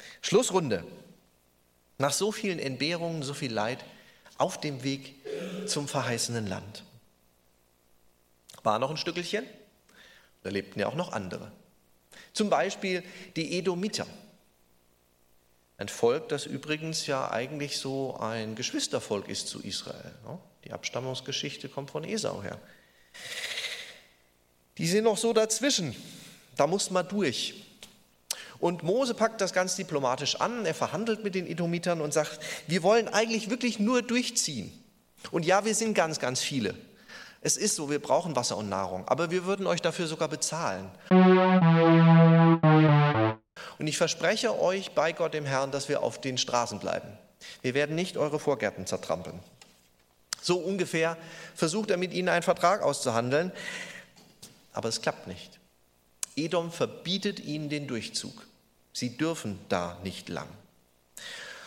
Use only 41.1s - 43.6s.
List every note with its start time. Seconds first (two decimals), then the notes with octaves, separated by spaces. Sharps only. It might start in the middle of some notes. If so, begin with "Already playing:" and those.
41.11 F#3
41.61 E3
42.63 D#3
42.88 D3
43.14 A2